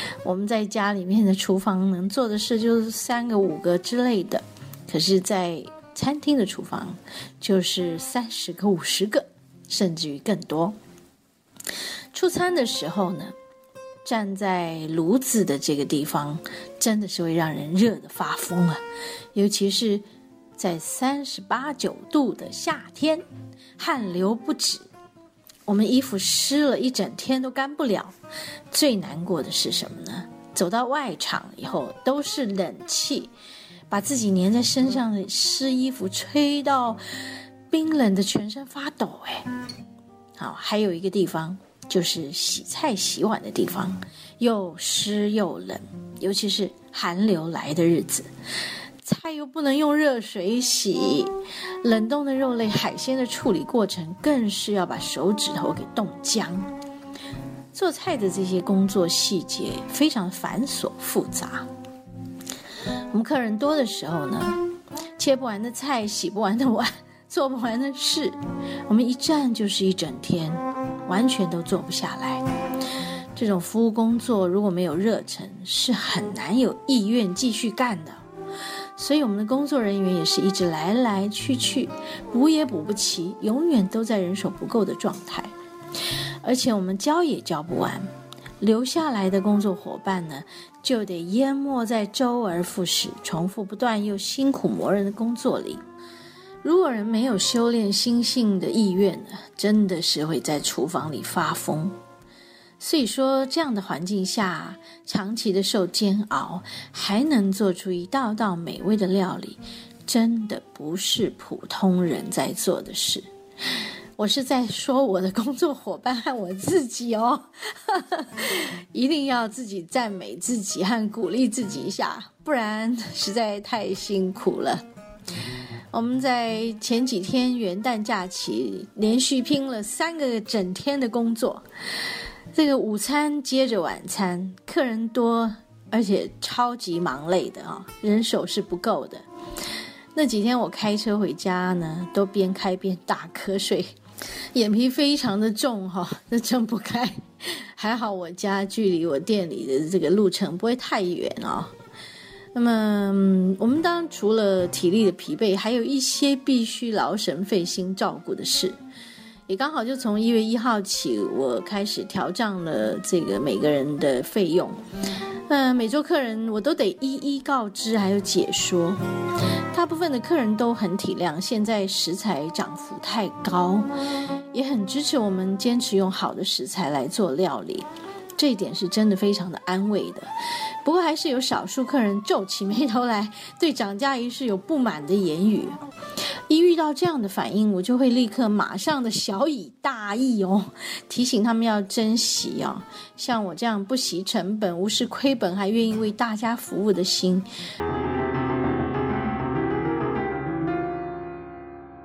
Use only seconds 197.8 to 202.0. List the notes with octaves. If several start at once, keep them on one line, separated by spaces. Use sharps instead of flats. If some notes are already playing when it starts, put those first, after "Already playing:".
Already playing: E2 G#4
C3
G#4
C3
C3 G4
C3
C3
E2
E2
C3 G#4
C#2
C#2
C3
E3 G4
E3 G#4
E3 A#4
C3 G#4
C#2 G4
C#3
E3
E3
F4